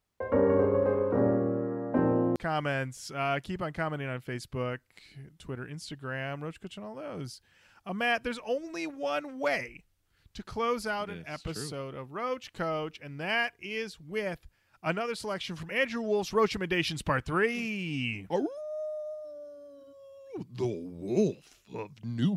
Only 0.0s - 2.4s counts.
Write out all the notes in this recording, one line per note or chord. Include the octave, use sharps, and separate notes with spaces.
C5
G2 G3 C#4 A#4 C#5
C#5
G#4 C5
C#5
G#4 C5
A#2 G3 C#4 A#4
A#2 F3 C4 D#4